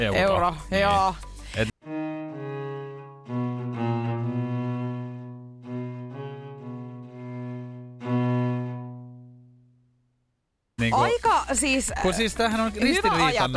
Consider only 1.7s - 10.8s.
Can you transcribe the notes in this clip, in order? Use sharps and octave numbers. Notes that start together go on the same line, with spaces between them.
D#3
C#3
B2
A#2
B2
B2
C#3
B2
B2
B2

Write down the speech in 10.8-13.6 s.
niinku, Aika siis... kun siis tämähän on ristiriitainen.